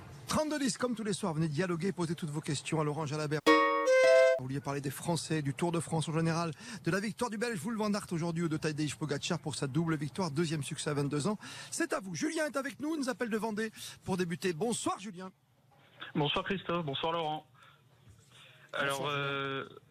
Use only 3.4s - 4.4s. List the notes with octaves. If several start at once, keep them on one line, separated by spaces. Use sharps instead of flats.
D#4 A#4 C#5
C5
E5